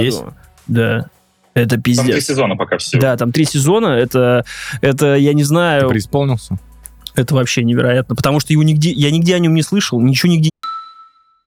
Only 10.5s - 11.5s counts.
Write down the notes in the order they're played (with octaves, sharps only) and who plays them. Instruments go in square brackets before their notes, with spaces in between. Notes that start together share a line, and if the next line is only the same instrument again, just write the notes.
[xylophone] E6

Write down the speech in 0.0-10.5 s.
Весь? Да. Это Там три пиздец. сезона пока все. Да, там три сезона, это, это я не Ты знаю, преисполнился? Это вообще невероятно, потому что его нигде, я нигде о нем не слышал, ничего нигде